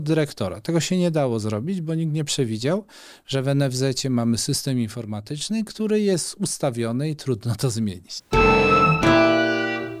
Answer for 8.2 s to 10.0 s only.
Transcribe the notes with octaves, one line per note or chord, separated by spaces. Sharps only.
F1 C2 D#3 A4 E6
A#2 E4 G4 E5 F#6